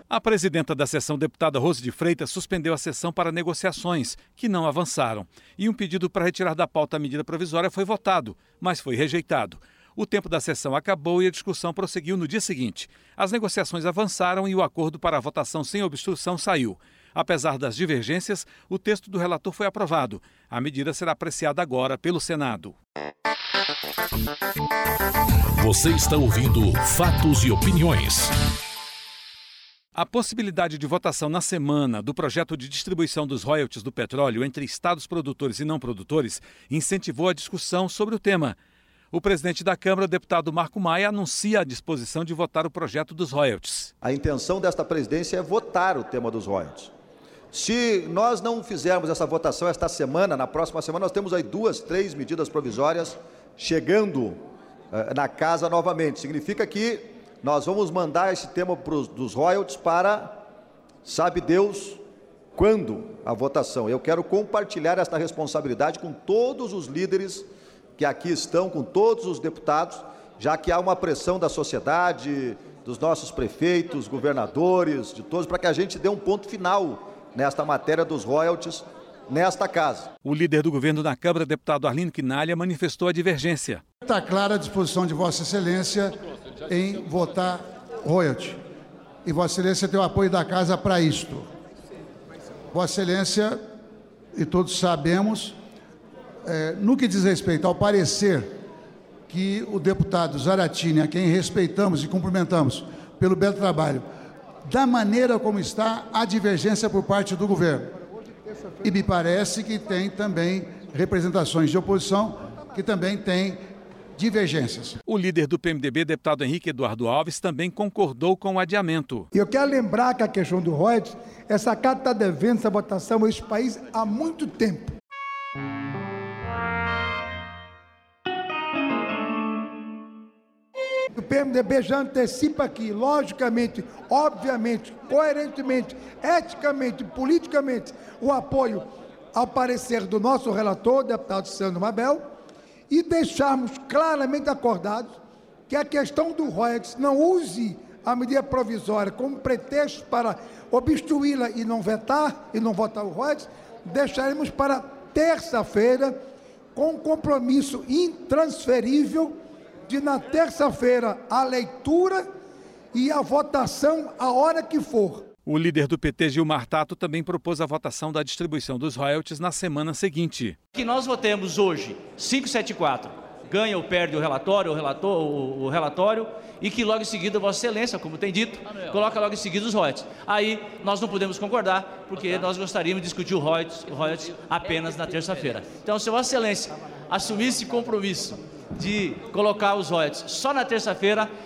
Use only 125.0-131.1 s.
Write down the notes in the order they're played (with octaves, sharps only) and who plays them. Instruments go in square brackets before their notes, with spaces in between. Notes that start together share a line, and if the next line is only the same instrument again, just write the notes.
[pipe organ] C#5
[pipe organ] A2 [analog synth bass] C#3
[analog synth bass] G3
[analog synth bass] F2 [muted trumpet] A#3
[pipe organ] C5 D#5
[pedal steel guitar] F#4
D#4 D#5
C#4 E4 D#5
G#3 A#3 C5
A3 D4 C#5 E5
[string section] C5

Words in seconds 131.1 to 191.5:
O PMDB já antecipa aqui, logicamente, obviamente, coerentemente, eticamente, politicamente, o apoio ao parecer do nosso relator, deputado Sandro Mabel, e deixarmos claramente acordados que a questão do Reuters não use a medida provisória como pretexto para obstruí-la e não vetar e não votar o Reuters, deixaremos para terça-feira com um compromisso intransferível de na terça-feira a leitura e a votação a hora que for. O líder do PT, Gilmar Tato, também propôs a votação da distribuição dos royalties na semana seguinte. Que nós votemos hoje 574 ganha ou perde o relatório, o, relator, o, o relatório, e que logo em seguida Vossa Excelência, como tem dito, coloca logo em seguida os royalties. Aí nós não podemos concordar, porque nós gostaríamos de discutir o royalties, o royalties apenas na terça-feira. Então, se Vossa Excelência assumir esse compromisso de colocar os royalties só na terça-feira,